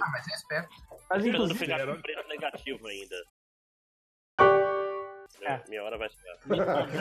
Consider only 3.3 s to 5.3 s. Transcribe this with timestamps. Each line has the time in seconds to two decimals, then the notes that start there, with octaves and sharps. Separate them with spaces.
4.39 G4 D5 C#6 D6 F#6